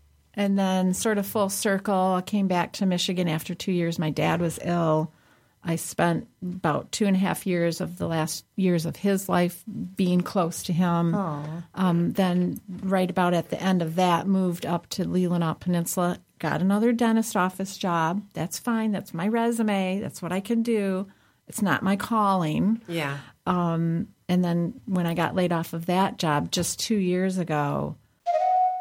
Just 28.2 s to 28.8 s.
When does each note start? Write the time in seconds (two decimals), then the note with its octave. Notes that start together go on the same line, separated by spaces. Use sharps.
28.26 F5
28.33 D#5
28.40 F#5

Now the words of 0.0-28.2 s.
And then, sort of full circle, I came back to Michigan after two years. My dad was ill. I spent about two and a half years of the last years of his life being close to him. Um, then, right about at the end of that, moved up to Leelanau Peninsula, got another dentist office job. That's fine. That's my resume. That's what I can do. It's not my calling. Yeah. And then when I got laid off of that job just two years ago,